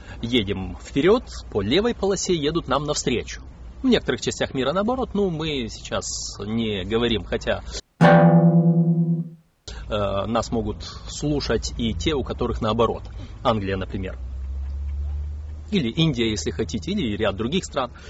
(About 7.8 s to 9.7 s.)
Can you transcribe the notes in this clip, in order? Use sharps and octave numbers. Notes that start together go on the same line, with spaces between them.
E3 F3 B3 B4 D5 G5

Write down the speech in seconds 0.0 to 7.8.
едем вперед, по левой полосе едут нам навстречу. В некоторых частях мира наоборот, ну мы сейчас не говорим, хотя